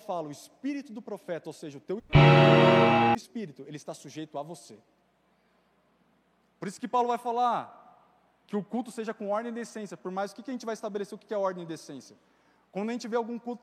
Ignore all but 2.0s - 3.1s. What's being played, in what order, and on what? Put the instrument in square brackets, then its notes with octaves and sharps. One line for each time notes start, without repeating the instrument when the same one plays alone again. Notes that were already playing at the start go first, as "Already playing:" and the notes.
[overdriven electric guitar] A#2 E4 [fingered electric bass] D3 [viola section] D#3 E5 A#5 [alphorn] F#3